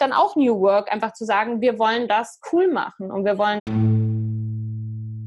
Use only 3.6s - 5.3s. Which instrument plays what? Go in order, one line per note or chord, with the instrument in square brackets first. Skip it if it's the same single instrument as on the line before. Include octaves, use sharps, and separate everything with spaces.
[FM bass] A2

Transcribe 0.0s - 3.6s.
dann auch New Work, einfach zu sagen, wir wollen das cool machen und wir wollen